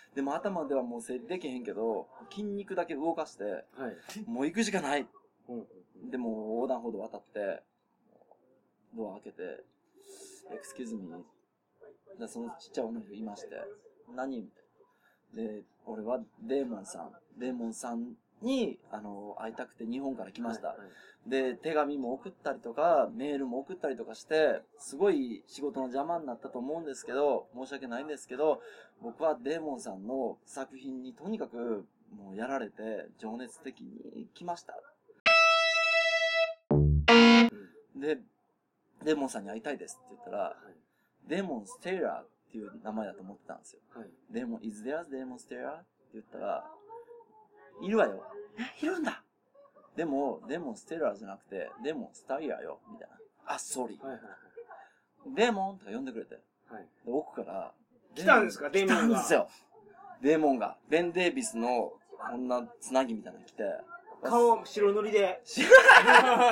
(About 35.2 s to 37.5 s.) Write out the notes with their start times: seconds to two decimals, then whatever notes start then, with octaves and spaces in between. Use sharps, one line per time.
35.27 E5
36.71 D2
37.09 A#3 B4 F5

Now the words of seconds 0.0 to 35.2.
でも頭ではもう整理できへんけど、筋肉だけ動かして、はい。もう行くしかない。うん。でも横断歩道渡って、ドア開けて、エクスキューズミー。で、そのちっちゃい女の人いまして、何みたいな。で、俺はデーモンさん、デーモンさんに、あの、会いたくて日本から来ました。はいで、手紙も送ったりとか、メールも送ったりとかして、すごい仕事の邪魔になったと思うんですけど、申し訳ないんですけど、僕はデーモンさんの作品にとにかくもうやられて、情熱的に来ました。